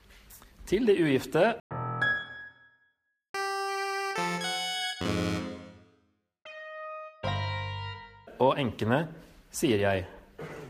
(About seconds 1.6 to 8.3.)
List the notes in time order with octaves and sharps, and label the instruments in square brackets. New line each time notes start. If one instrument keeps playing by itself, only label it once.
[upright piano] E1
G#6
[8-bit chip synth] G4
F3 A4
F#5 G#6
F2 G#2
[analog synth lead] D#5
[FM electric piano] G1 A#6 [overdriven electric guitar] A#4 [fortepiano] C5 F5 [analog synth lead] B5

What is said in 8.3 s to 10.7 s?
og enkene sier jeg